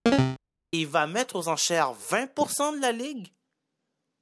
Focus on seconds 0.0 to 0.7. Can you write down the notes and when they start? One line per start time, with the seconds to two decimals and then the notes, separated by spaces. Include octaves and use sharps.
0.06 A#3
0.12 C#4
0.18 C3